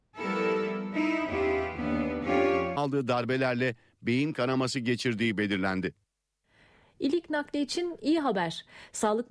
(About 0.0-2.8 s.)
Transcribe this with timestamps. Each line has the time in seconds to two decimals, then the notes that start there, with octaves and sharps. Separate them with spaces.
0.16 F3 G3 B3 E4 A4 A#4
0.94 D#4 E4
1.27 E2 B3 C#4 E4 F4 G4
1.75 D#2 B3 D4
2.24 F2 C#4 D4 F4 G4 C#5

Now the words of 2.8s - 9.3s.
aldığı darbelerle beyin kanaması geçirdiği belirlendi. İlik nakli için iyi haber. Sağlık